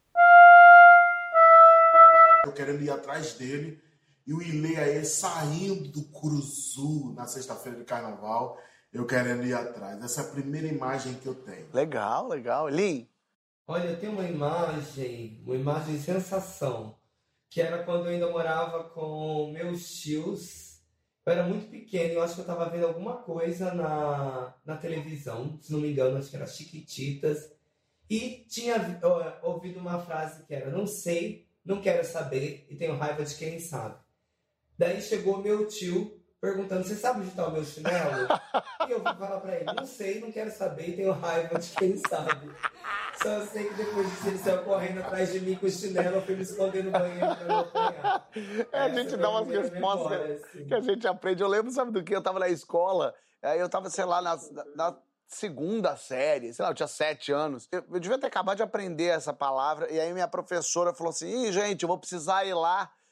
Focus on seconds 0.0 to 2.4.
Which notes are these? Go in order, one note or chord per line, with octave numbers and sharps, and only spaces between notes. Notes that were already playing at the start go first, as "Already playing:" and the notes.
F5
E5
E5
E5
E5